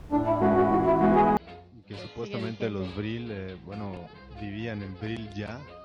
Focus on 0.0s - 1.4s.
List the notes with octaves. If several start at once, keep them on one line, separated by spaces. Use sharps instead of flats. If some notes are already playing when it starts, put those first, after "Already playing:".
A2 D4
E4
G#3 C#4 E4 F#4 B4
F#4
E3 F#4
E4
G#3 B3 F#4
G#4